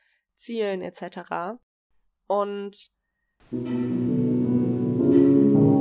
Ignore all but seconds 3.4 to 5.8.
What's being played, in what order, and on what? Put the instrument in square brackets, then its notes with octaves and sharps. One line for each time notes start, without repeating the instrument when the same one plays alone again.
[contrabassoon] B2 [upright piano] D#4
[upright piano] B3
F#3
D3
D#4
B3
F#3
D3
[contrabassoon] C#3 [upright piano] F4
[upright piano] C#4
G#3
D#3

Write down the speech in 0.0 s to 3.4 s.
Zielen etc. Und